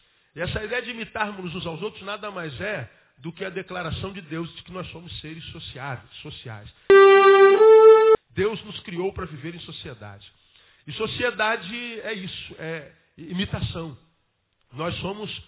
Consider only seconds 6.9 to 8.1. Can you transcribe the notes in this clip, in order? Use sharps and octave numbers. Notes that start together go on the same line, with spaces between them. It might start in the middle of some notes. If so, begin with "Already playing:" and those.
Already playing: G4
A4